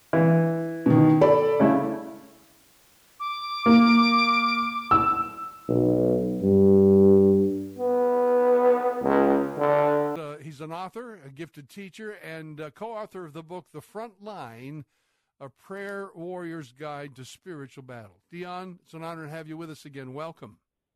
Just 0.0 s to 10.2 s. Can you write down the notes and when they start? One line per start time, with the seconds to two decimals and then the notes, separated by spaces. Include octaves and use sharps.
0.13 E3
0.86 B2 D#3
1.21 A4 D5 B5
1.60 C#3 A3 E4
3.20 D6
3.66 A#3
4.91 E6
5.69 B1
6.42 G2
7.78 B3
9.02 C#2
9.59 D3